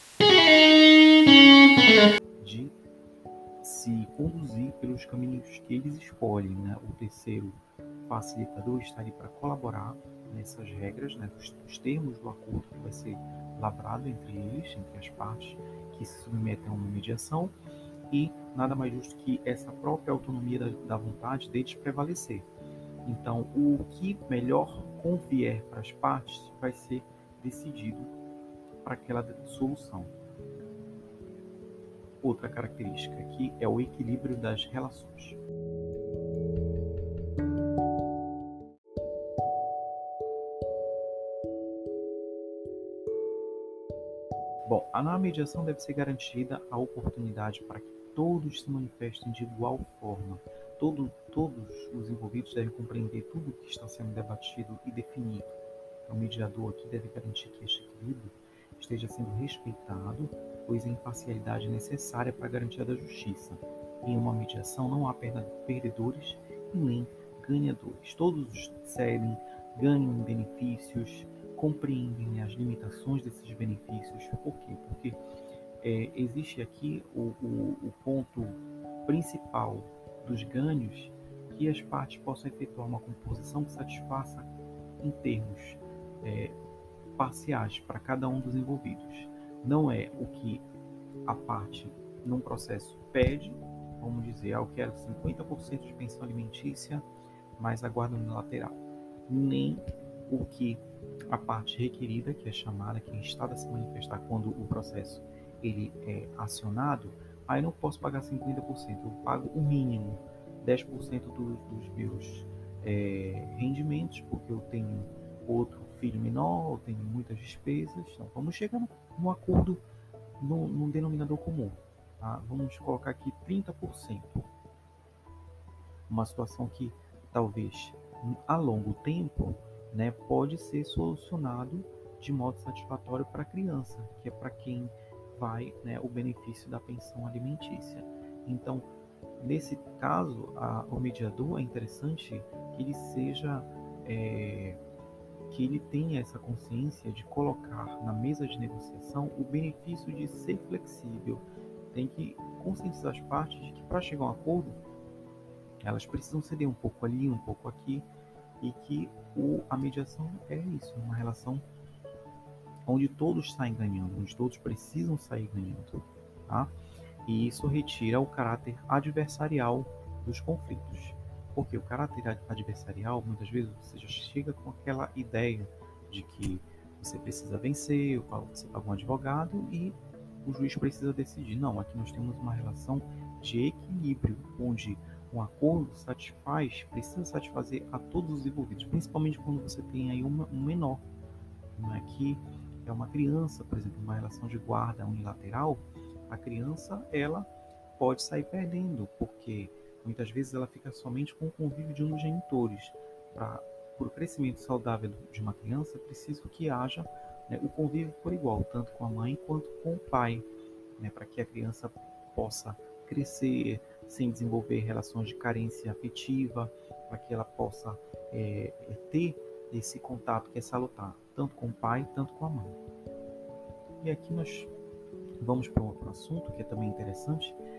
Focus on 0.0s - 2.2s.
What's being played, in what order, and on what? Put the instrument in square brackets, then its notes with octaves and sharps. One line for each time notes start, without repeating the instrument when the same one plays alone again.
[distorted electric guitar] G#4
F#4
E4
D#4
C#4
B3
A3
G#3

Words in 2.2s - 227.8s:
de se conduzir pelos caminhos que eles escolhem. Né? O terceiro facilitador está ali para colaborar nessas regras, né, dos, dos, termos do acordo que vai ser lavrado entre eles, entre as partes que se submetem a uma mediação, e nada mais justo que essa própria autonomia da, da vontade deles prevalecer. Então, o que melhor convier para as partes vai ser decidido para aquela solução outra característica que é o equilíbrio das relações. Bom, na mediação deve ser garantida a oportunidade para que todos se manifestem de igual forma. Todo, todos os envolvidos devem compreender tudo o que está sendo debatido e definido. O mediador aqui deve garantir que este equilíbrio esteja sendo respeitado, pois a imparcialidade é necessária para a garantia da justiça. Em uma mediação não há perdedores e nem ganhadores. Todos cedem, ganham benefícios, compreendem as limitações desses benefícios. Por quê? Porque é, existe aqui o, o, o ponto principal dos ganhos que as partes possam efetuar uma composição que satisfaça em termos é, parciais para cada um dos envolvidos. Não é o que a parte num processo pede, vamos dizer, ah, eu quero 50% de pensão alimentícia, mais a guarda unilateral. Nem o que a parte requerida, que é chamada, que é instada a se manifestar quando o processo ele é acionado, aí não posso pagar 50%, eu pago o mínimo, 10% do, dos meus é, rendimentos, porque eu tenho outro filho menor, tem muitas despesas. Então vamos chegar no, acordo no, num denominador comum. Tá? Vamos colocar aqui 30%. Uma situação que talvez a longo tempo né, pode ser solucionado de modo satisfatório para a criança, que é para quem vai né, o benefício da pensão alimentícia. Então, nesse caso, a, o mediador é interessante que ele seja é, que ele tenha essa consciência de colocar na mesa de negociação o benefício de ser flexível. Tem que conscientizar as partes de que para chegar a um acordo, elas precisam ceder um pouco ali, um pouco aqui, e que o, a mediação é isso, uma relação onde todos saem ganhando, onde todos precisam sair ganhando. Tá? E isso retira o caráter adversarial dos conflitos. Porque o caráter adversarial, muitas vezes, você já chega com aquela ideia de que você precisa vencer, você paga um advogado e o juiz precisa decidir. Não, aqui nós temos uma relação de equilíbrio, onde um acordo satisfaz, precisa satisfazer a todos os envolvidos, principalmente quando você tem aí um menor, é que é uma criança, por exemplo, uma relação de guarda unilateral, a criança ela pode sair perdendo, porque muitas vezes ela fica somente com o convívio de um dos genitores. Para o crescimento saudável de uma criança, é preciso que haja né, o convívio por igual, tanto com a mãe quanto com o pai, né, para que a criança possa crescer sem desenvolver relações de carência afetiva, para que ela possa é, ter esse contato que é salutar, tanto com o pai, tanto com a mãe. E aqui nós vamos para outro assunto que é também interessante,